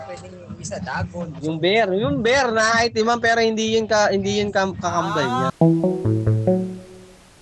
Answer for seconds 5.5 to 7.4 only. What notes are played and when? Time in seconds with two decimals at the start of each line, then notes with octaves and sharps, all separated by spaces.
5.61 E3
5.84 F#3
6.05 A2
6.27 A2
6.47 F#3